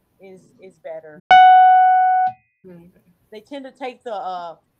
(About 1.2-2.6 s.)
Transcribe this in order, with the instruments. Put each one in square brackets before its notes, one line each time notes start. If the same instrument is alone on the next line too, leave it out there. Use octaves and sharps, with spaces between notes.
[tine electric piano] F#5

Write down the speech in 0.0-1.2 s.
is is better.